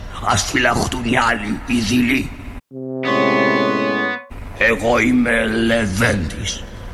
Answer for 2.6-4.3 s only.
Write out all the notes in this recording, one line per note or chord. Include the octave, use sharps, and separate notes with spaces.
C3
A2 G#3 B3 C#4 C#5 C6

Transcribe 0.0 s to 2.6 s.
Ας φυλαχτούν οι άλλοι, οι δειλοί.